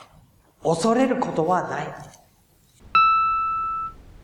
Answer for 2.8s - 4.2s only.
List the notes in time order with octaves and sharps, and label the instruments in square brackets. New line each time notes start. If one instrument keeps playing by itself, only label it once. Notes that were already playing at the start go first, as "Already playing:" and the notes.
[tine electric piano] E6